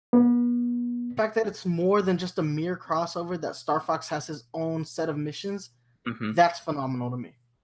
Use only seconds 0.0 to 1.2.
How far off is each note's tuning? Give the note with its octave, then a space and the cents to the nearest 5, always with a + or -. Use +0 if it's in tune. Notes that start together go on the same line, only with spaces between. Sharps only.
B3 -35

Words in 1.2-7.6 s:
fact that it's more than just a mere crossover, that Star Fox has his own set of missions, Mhm. that's phenomenal to me.